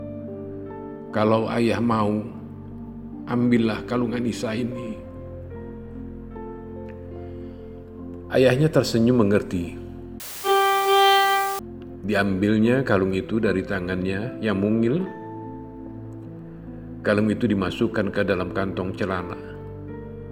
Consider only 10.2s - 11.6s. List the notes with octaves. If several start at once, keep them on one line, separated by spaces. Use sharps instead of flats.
G4
G4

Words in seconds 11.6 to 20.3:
Diambilnya kalung itu dari tangannya yang mungil. Kalung itu dimasukkan ke dalam kantong celana.